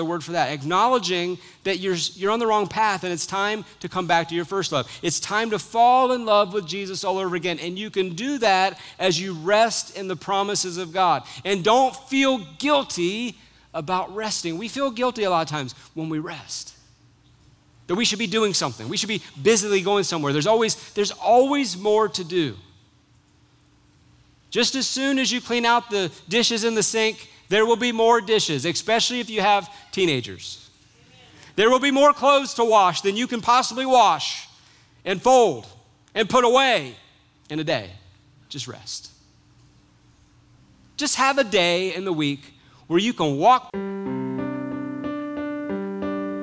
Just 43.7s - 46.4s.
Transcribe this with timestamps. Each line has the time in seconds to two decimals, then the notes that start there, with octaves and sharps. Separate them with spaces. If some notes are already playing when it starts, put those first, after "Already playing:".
43.74 G3
44.06 C3
44.38 D4
44.72 D4
45.04 D4
45.37 D4
45.69 G3
46.02 D4